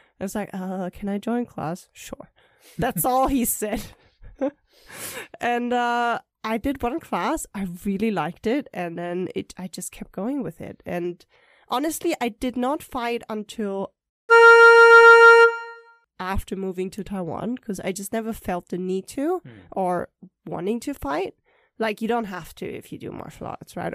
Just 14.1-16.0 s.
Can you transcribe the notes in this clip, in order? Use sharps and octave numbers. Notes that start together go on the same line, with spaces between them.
A#4 F6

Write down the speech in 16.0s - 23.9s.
after moving to Taiwan because I just never felt the need to or wanting to fight. Like you don't have to if you do martial arts, right?